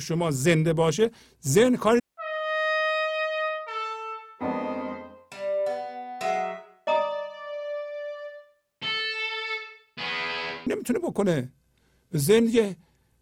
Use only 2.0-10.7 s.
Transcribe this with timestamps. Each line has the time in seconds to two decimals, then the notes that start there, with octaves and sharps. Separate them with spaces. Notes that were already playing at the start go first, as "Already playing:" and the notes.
2.20 D#5
3.67 A4
4.41 F2 D#3 G#3 B3 D4 C5 A5
5.32 G3
5.66 B3
6.21 F#3 G#3 E5
6.87 D5 D#5 A#5 D#6
8.83 A4
9.98 B3 G#4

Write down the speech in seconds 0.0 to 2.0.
شما زنده باشه ذهن کاری